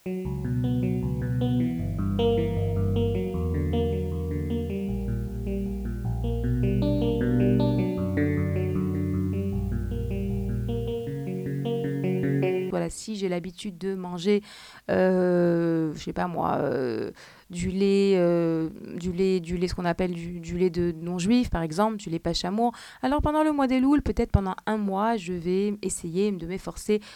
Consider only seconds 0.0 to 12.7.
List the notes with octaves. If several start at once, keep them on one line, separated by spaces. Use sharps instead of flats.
F#3
C#2
B2
B3
F#3
C#2
B2
B3
E3
G1
G2
A#3
E3
G1
G2
A#3
F#3
E2
D3
A#3
F#3
E2
D3
A#3
G3
A#1
A#2
A#1
G3
A#1
A#2
A#1
A#3
B2
G3
D4
A#3
B2
G3
D4
F#3
F#2
D3
F#2
F#3
F#2
D3
F#2
G3
A#1
A#2
A#3
G3
A#1
A#2
A#3
A#3
C#3
F#3
C#3
A#3
C#3
F#3
C#3
F#3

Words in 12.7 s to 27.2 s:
Voilà, si j'ai l'habitude de manger, euh, je sais pas moi, euh, du lait, euh, du lait, du lait, ce qu'on appelle du, lait de non-juif, par exemple, du lait pas chamour. Alors pendant le mois des louls, peut-être pendant un mois, je vais essayer de m'efforcer